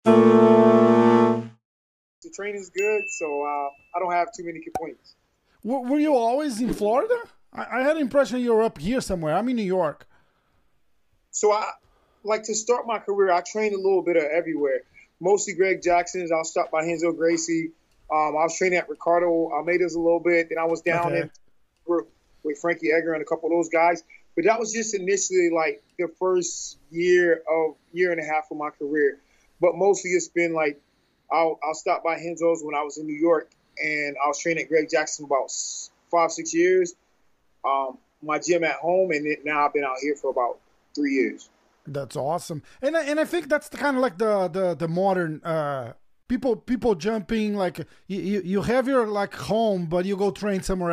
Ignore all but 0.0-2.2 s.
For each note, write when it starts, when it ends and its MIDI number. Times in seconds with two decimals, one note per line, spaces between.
0.05 1.48 46
0.05 1.48 57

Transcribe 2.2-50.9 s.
The training's good. So uh, I don't have too many complaints. W- were you always in Florida? I-, I had the impression you were up here somewhere. I'm in New York. So I like to start my career. I trained a little bit of everywhere. Mostly Greg Jackson's. I'll stop by Renzo Gracie. Um, I was training at Ricardo Almeida's a little bit. Then I was down Okay. in with Frankie Edgar and a couple of those guys. But that was just initially like the first year of year and a half of my career. But mostly it's been like I'll I'll stop by Renzo's when I was in New York and I was training at Greg Jackson about five six years. Um, my gym at home and then now I've been out here for about three years. That's awesome, and I, and I think that's the kind of like the the the modern uh, people people jumping like you, you have your like home, but you go train somewhere